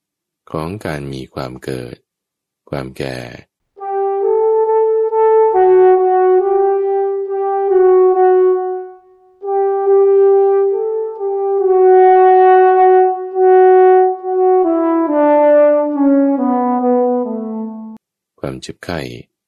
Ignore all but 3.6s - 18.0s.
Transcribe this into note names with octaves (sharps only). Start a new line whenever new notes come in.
G4
A4
A4
A4
F#4
F#4
G4
G4
F#4
F#4
G4
G4
A4
G4
F#4
F#4
F#4
E4
D4
C#4
B3
B3
A3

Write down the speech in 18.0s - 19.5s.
ความเจ็บไข้